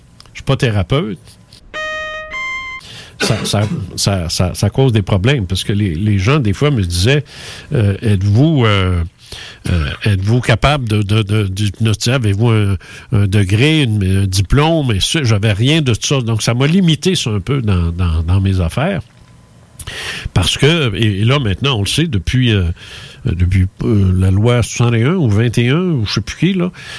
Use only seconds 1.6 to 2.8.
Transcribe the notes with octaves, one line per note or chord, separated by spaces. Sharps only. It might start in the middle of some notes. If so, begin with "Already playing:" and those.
D#5
C6